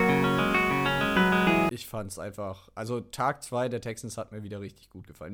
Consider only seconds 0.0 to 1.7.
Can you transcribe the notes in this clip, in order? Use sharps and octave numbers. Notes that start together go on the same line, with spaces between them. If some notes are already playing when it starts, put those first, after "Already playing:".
Already playing: F#3 A#3 F#4
C#3
C#4
G#3
F#4
C#3
C#4
G#3
F#3 B4
G#3
E3 G#4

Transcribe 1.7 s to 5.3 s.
ich fand es einfach, also Tag 2 der Texans hat mir wieder richtig gut gefallen.